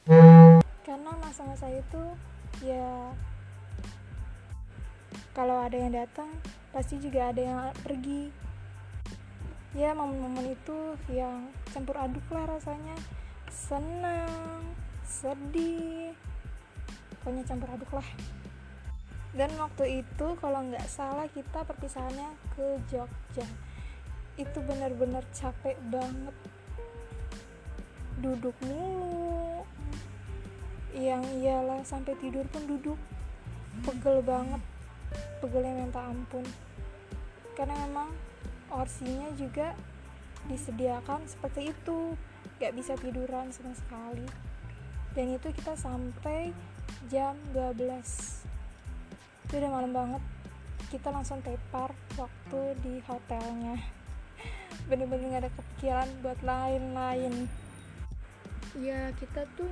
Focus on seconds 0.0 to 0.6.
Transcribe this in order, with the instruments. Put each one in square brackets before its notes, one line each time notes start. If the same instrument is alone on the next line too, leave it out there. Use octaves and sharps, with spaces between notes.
[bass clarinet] E3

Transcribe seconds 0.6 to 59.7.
karena masa-masa itu ya kalau ada yang datang pasti juga ada yang pergi ya momen-momen itu yang campur aduk lah rasanya. Senang sedih pokoknya campur aduk lah. Dan waktu itu kalau nggak salah kita perpisahannya ke Jogja. Itu benar-benar capek banget. Duduk mulu. Yang iyalah sampai tidur pun duduk. Pegel banget. Pegelnya minta ampun. Karena memang orsinya juga disediakan seperti itu. Gak bisa tiduran sama sekali. Dan itu kita sampai jam 12 itu udah malam banget. Kita langsung tepar waktu di hotelnya. Bener-bener gak ada kepikiran buat lain-lain. Ya kita tuh